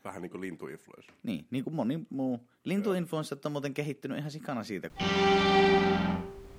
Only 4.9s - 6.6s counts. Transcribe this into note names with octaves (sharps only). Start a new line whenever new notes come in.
F2 G3 G4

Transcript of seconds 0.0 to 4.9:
Vähän niin kuin lintuinfluenssa. Niin, niin kuin moni muu. Lintuinfluenssat on muuten kehittynyt ihan sikana siitä.